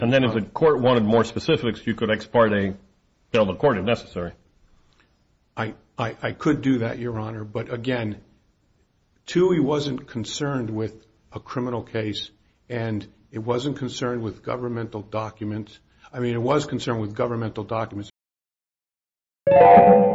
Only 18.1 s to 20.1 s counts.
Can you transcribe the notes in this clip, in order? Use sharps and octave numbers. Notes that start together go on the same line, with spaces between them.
B4 C#5 F5 G5 A5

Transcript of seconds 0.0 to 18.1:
And then if the court wanted more specifics, you could ex parte tell the court if necessary. I I could do that, Your Honor, but again, Touhy wasn't concerned with a criminal case, and it wasn't concerned with governmental documents. I mean, it was concerned with governmental documents.